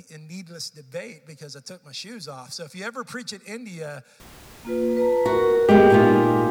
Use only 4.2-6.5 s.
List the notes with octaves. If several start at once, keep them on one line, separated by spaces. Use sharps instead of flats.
A#3 F4 B4
B4 A5 A#5
F#4 A#4
G#3 A#3 B3 G4
A#2 D#4 F4 G#5